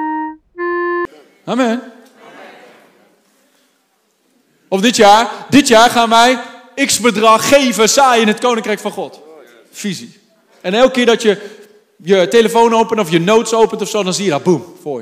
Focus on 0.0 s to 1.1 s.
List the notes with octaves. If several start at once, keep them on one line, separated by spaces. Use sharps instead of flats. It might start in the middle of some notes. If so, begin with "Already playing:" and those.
Already playing: D#4
F4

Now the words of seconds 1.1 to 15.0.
Amen. Of dit jaar, dit jaar gaan wij x bedrag geven, zaaien in het koninkrijk van God. Visie. En elke keer dat je je telefoon opent of je notes opent of zo, dan zie je dat, boem, voor